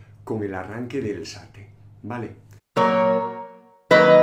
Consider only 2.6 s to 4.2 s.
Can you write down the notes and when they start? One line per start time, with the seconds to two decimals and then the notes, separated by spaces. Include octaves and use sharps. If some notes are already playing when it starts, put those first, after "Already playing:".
2.76 A#2 F#3 A#3 A#4 C#5
3.91 D#3 F#3 A#3 B4 D#5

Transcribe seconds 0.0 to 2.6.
con el arranque del SATE. ¿Vale?